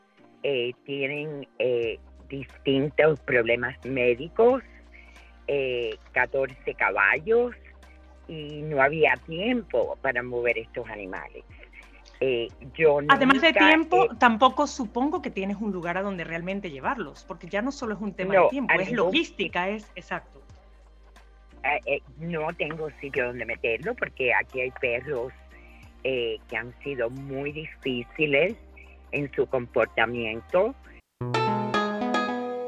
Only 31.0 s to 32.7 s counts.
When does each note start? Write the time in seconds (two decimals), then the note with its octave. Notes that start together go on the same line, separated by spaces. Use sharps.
31.21 B2
31.34 A4
31.47 G#3
31.74 G#3 G#4
32.01 B3
32.14 G#4
32.28 B3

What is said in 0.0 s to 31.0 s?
eh, tienen eh, distintos problemas médicos, 14 eh, caballos y no había tiempo para mover estos animales. Eh, yo Además de tiempo, tampoco supongo que tienes un lugar a donde realmente llevarlos, porque ya no solo es un tema No, de tiempo, es logística, es exacto. eh, eh, no tengo sitio donde meterlo porque aquí hay perros eh, que han sido muy difíciles en su comportamiento,